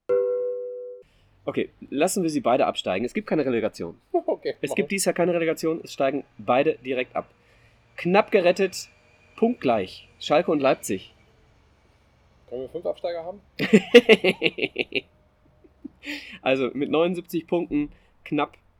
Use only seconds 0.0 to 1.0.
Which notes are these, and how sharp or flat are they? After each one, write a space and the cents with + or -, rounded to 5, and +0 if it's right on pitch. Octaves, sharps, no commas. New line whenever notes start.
G4 +0 B4 +0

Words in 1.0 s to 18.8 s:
Okay, lassen wir sie beide absteigen. Es gibt keine Relegation. Okay. Es gibt dieses Jahr keine Relegation. Es steigen beide direkt ab. Knapp gerettet. Punktgleich. Schalke und Leipzig. Können wir fünf Absteiger haben? also mit 79 Punkten knapp